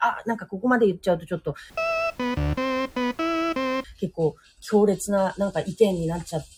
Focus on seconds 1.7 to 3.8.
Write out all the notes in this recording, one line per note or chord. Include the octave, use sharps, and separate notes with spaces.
E5
B3
D2
C4
B3
E4
C4